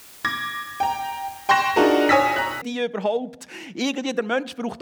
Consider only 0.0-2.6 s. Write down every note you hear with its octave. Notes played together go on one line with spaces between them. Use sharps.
D6 G#6 A#6
G5 A#5
G5 C6 C#6 F#6 A#6 E7
D4 D#4 F4 F#4 G#4 A#4
C#5 G#5 D#6 E6 A#6 B6
A#5 F#6